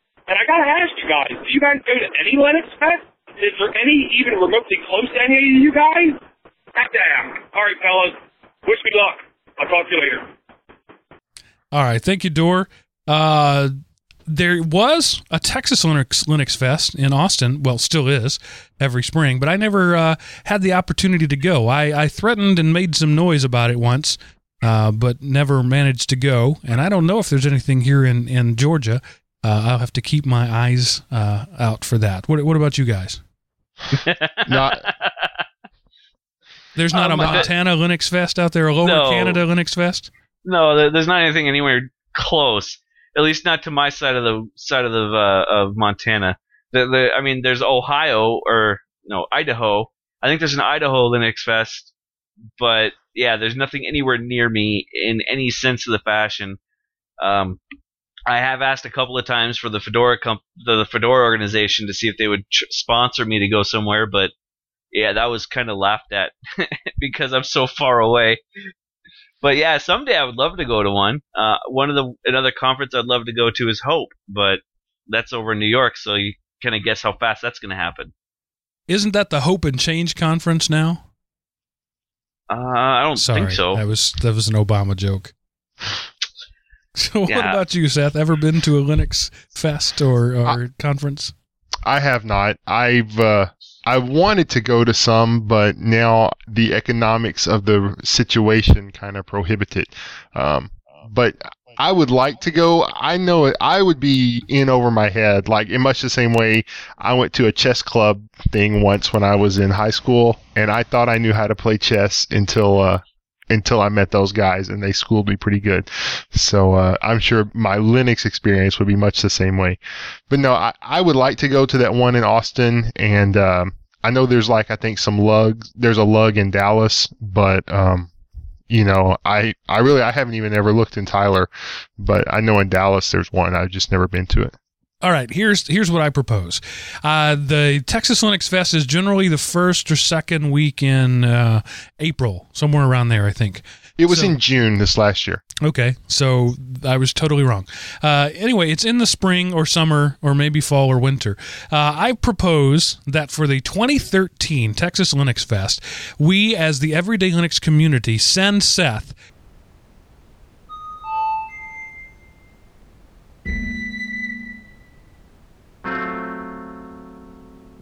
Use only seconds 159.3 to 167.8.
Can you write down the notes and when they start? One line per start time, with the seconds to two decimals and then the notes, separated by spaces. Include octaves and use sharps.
160.69 D#6
161.04 A5
161.49 C7
163.46 G#3 A#3 B6
165.84 F#3 A3 C4 F4